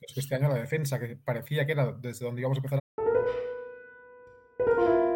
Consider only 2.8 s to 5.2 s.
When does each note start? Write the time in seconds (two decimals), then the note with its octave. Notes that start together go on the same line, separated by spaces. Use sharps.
2.98 A4
3.06 A#4
3.15 B4
4.60 B4
4.67 A#4
4.78 F4
4.86 E4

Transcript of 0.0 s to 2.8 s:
es que este año la defensa, que parecía que era desde donde íbamos a empezar